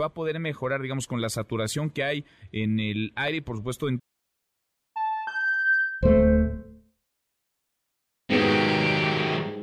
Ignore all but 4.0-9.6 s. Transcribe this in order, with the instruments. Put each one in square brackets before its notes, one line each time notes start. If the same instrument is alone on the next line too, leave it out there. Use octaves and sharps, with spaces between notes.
[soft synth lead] A5
G6
[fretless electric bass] D1 A3 [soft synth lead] C5
[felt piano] G#2 B3 [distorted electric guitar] D#3 F#3 [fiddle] G4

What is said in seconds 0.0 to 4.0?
va a poder mejorar, digamos, con la saturación que hay en el aire y, por supuesto, en